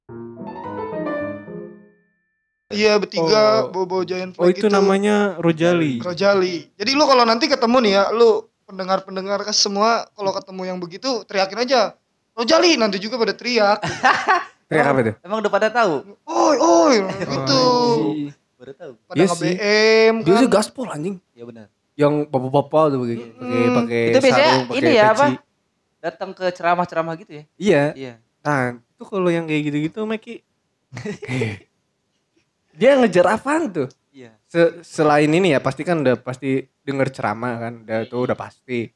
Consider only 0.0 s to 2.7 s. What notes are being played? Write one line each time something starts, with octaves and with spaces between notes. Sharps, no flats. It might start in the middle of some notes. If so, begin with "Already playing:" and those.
A#2
F#3 B3 E4
A5
A#5
G#2 B4 B5
A4 A5
F3 G#3 D#4 D#5
D4 D5
G#2
F3 G#3